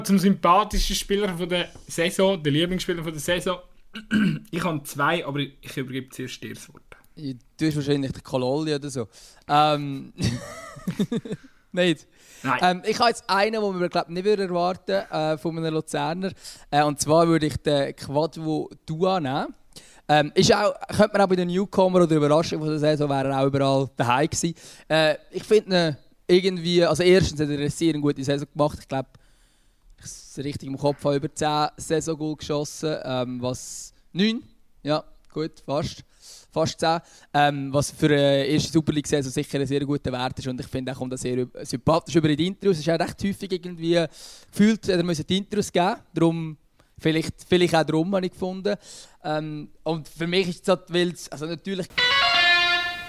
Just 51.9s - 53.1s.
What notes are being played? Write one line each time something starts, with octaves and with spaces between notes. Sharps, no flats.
B4
C#5
F5
F4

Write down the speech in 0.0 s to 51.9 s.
zum sympathischen Spieler von der Saison, der Lieblingsspieler von der Saison. ich habe zwei, aber ich übergebe zuerst dir das Wort. Du hast wahrscheinlich den Kololli oder so. Ähm. Nicht? Ähm, ich habe jetzt einen, den man glaub, nicht würde erwarten äh, von einem Luzerner. Äh, und zwar würde ich den Quadvo Dua nehmen. Ähm, ist auch, könnte man auch bei den Newcomer oder Überraschung von der Saison wäre er auch überall daheim gewesen. Äh, ich finde irgendwie, also erstens hat er eine sehr gute Saison gemacht. Ich glaube, ich es richtig im Kopf habe, über 10 Saison-Goal geschossen, ähm, was 9, ja, gut, fast fast 10. Ähm, was für eine erste Super League-Saison sicher ein sehr guter Wert ist. Und ich finde, er kommt sehr sympathisch über die Intros. Es ist auch recht häufig irgendwie gefühlt, er müssen die Intros geben. Darum, vielleicht, vielleicht auch darum habe ich gefunden. Ähm, und für mich ist es halt, weil also natürlich